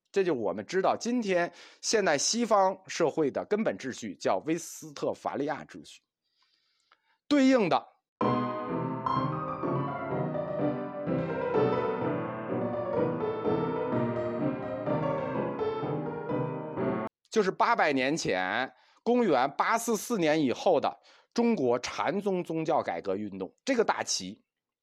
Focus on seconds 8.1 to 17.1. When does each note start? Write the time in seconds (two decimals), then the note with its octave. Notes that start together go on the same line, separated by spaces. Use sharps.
8.21 B2 G#3 B3 D#4 C6
8.68 C3 E3 A3
9.06 C6
9.15 D#3 G3 C4 C#6
9.32 D#6
9.48 D6
9.63 C#3 F3 A3 D4 C#6
9.75 B5
9.88 F5
9.99 E5
10.11 D#3 F#3 B3 D#5
10.34 D5
10.48 D#5
10.59 D3 G3 B3 D4 D5
11.07 E3 G3 C4
11.18 C5
11.29 A#4
11.41 B4
11.54 B2 F#3 A3 D4 A4
11.72 B4
11.77 A#4
12.01 A2 E3 A3 D4 B4
12.25 C5
12.49 A#2 F#3 B3 C#5
12.61 D5
12.73 D5
12.85 C#5
12.93 A#4
12.96 A2 E3 G3 B3 D#4 B4
13.20 A4
13.44 C3 E3 G#3 B3 D#4 A4
13.61 A#4
13.76 B4
13.92 A#2 G3 A#3 D#5
14.16 D#5
14.39 D3 G3 C4
14.62 D#5
14.86 C3 D#3 G3 A#3 D5
15.03 C#5
15.18 C5
15.34 F3 G#3 C#4 B4
15.59 A4
15.82 D#3 G3 B3 D4 G#4
16.06 A#4
16.29 C3 D#3 G3 A#3 D#4 B4
16.77 A2 F#3 A3 C4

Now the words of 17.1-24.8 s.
就是八百年前，公元844年以后的 中国禅宗宗教改革运动，这个大旗